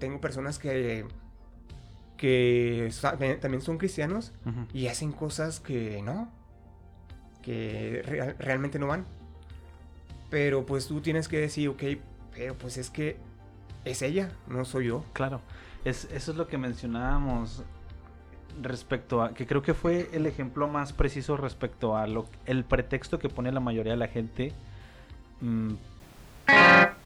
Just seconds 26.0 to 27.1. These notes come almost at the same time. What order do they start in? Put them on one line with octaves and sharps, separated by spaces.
C#4 G#3 F4 F3 G3